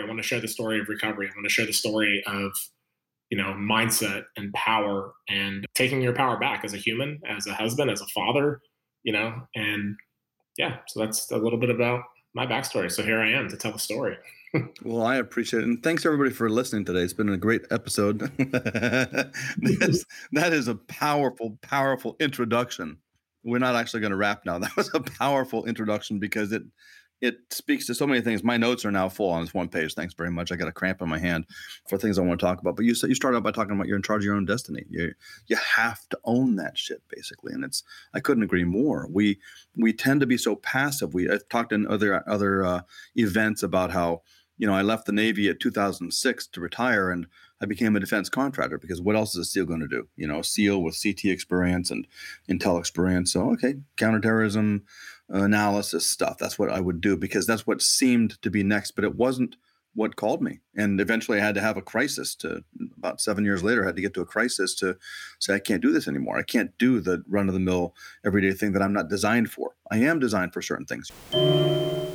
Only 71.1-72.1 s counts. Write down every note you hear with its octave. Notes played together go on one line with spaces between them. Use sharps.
D3 E3 F4 F#4 D#5 G7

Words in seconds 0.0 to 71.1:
I want to share the story of recovery. I want to share the story of, you know, mindset and power and taking your power back as a human, as a husband, as a father, you know, and yeah, so that's a little bit about my backstory. So here I am to tell the story. Well, I appreciate it. And thanks everybody for listening today. It's been a great episode. that, is, that is a powerful, powerful introduction. We're not actually going to wrap now. That was a powerful introduction because it it speaks to so many things. My notes are now full on this one page. Thanks very much. I got a cramp in my hand for things I want to talk about. But you you started out by talking about you're in charge of your own destiny. You you have to own that shit basically, and it's I couldn't agree more. We we tend to be so passive. We I've talked in other other uh, events about how you know I left the Navy at 2006 to retire, and I became a defense contractor because what else is a SEAL going to do? You know, a SEAL with CT experience and intel experience. So okay, counterterrorism analysis stuff. That's what I would do because that's what seemed to be next, but it wasn't what called me. And eventually I had to have a crisis to about seven years later, I had to get to a crisis to say, I can't do this anymore. I can't do the run of the mill everyday thing that I'm not designed for. I am designed for certain things.